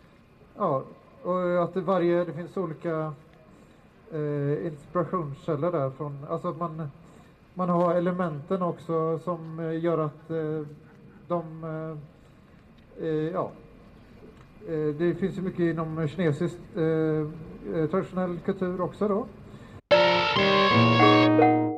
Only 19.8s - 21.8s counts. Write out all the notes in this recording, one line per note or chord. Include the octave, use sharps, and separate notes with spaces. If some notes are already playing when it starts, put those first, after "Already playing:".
F3 A4 A#4 D5
D#3 G3 C#5 C6
E2 A#2 B3
D#4 G#4 F#5
A#4 F#5